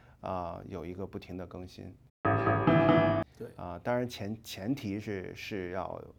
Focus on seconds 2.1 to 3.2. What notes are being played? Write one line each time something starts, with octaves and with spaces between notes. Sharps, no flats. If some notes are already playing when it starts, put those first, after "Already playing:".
A1
A1
E3
E3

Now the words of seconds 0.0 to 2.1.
啊、有一个不停的更新。